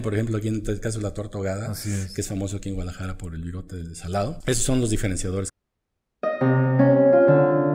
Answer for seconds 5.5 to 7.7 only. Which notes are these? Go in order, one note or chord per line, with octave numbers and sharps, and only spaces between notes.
D#5
C3
C#4
F4
D3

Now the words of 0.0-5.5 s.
por ejemplo, aquí en este caso la torta ahogada, que es famoso aquí en Guadalajara por el virote de salado. Esos son los diferenciadores